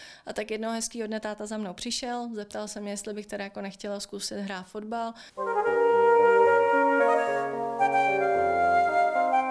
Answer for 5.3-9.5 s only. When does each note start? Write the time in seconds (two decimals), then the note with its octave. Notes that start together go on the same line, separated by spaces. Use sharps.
5.38 G3 C5
5.47 A#4
5.56 G#4
5.65 G2 A#4
5.92 G2
6.19 G2
6.46 C#4
6.73 C#4
6.99 A#3 C#5
7.08 D#5
7.17 C#5
7.26 C#3
7.53 A#3
7.80 C#3 G5
7.95 G5
8.08 G3
8.21 F5
8.34 F2
8.62 G3
8.88 D#4
9.15 C4
9.33 G5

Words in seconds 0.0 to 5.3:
A tak jednoho hezkýho dne táta za mnou přišel, zeptal se mě, jestli bych teda jako nechtěla zkusit hrát fotbal,